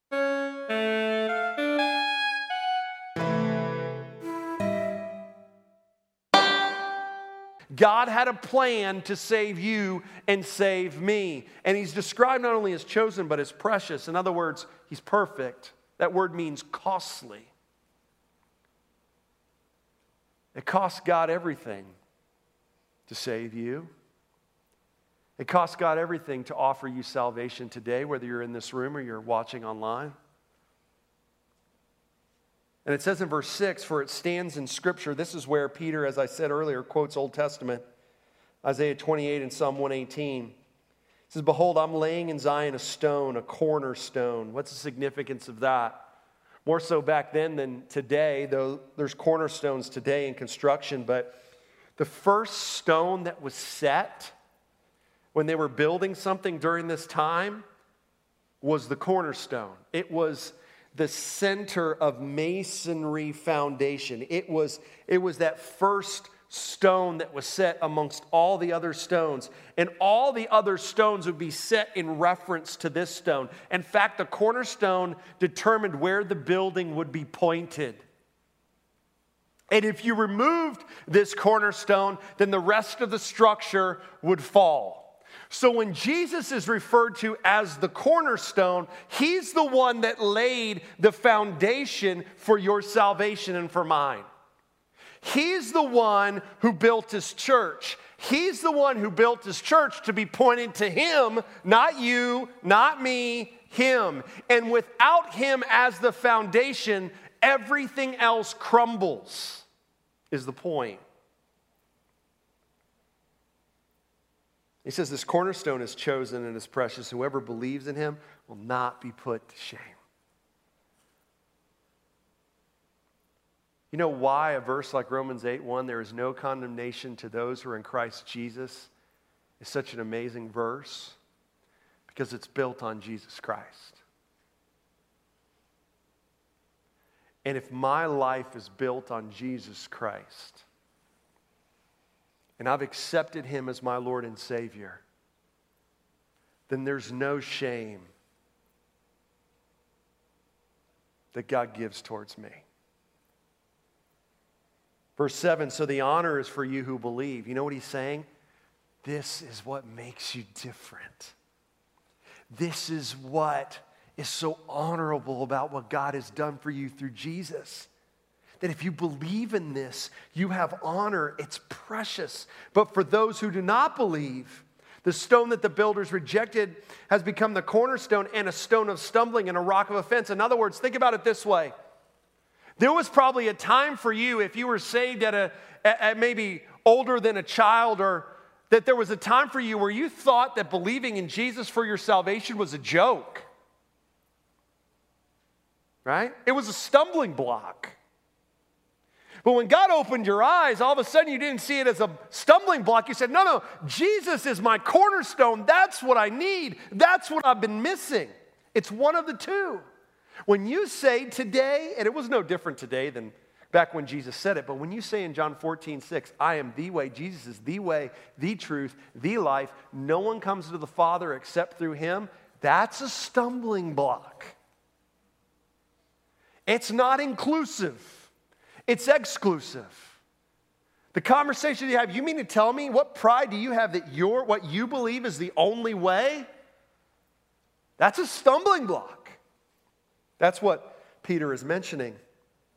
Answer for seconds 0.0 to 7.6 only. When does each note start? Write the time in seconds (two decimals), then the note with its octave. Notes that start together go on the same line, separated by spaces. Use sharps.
0.12 C#4
0.69 A3
1.28 F5
1.57 D4
1.78 G#5
2.50 F#5
3.16 C3 E3 A3 B4 E5
4.22 E4
4.60 G3 G4 D#5 E5
6.34 G4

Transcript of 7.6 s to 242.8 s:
God had a plan to save you and save me. And he's described not only as chosen, but as precious. In other words, he's perfect. That word means costly. It costs God everything to save you. It costs God everything to offer you salvation today, whether you're in this room or you're watching online. And it says in verse 6 For it stands in Scripture. This is where Peter, as I said earlier, quotes Old Testament, Isaiah 28 and Psalm 118. It says, Behold, I'm laying in Zion a stone, a cornerstone. What's the significance of that? More so back then than today, though there's cornerstones today in construction, but the first stone that was set when they were building something during this time was the cornerstone. It was the center of masonry foundation. It was, it was that first stone that was set amongst all the other stones. And all the other stones would be set in reference to this stone. In fact, the cornerstone determined where the building would be pointed. And if you removed this cornerstone, then the rest of the structure would fall. So when Jesus is referred to as the cornerstone, he's the one that laid the foundation for your salvation and for mine. He's the one who built his church. He's the one who built his church to be pointed to him, not you, not me, him. And without him as the foundation, everything else crumbles, is the point. He says, This cornerstone is chosen and is precious. Whoever believes in him will not be put to shame. You know why a verse like Romans 8 1, there is no condemnation to those who are in Christ Jesus, is such an amazing verse? Because it's built on Jesus Christ. And if my life is built on Jesus Christ, and I've accepted him as my Lord and Savior, then there's no shame that God gives towards me. Verse 7 So the honor is for you who believe. You know what he's saying? This is what makes you different. This is what is so honorable about what God has done for you through Jesus. That if you believe in this, you have honor. It's precious. But for those who do not believe, the stone that the builders rejected has become the cornerstone and a stone of stumbling and a rock of offense. In other words, think about it this way. There was probably a time for you, if you were saved at a at maybe older than a child, or that there was a time for you where you thought that believing in Jesus for your salvation was a joke. Right? It was a stumbling block. But when God opened your eyes, all of a sudden you didn't see it as a stumbling block. You said, No, no, Jesus is my cornerstone. That's what I need. That's what I've been missing. It's one of the two. When you say today, and it was no different today than back when Jesus said it, but when you say in John 14, 6, I am the way, Jesus is the way, the truth, the life, no one comes to the Father except through him, that's a stumbling block. It's not inclusive. It's exclusive. The conversation you have, you mean to tell me what pride do you have that your what you believe is the only way? That's a stumbling block. That's what Peter is mentioning.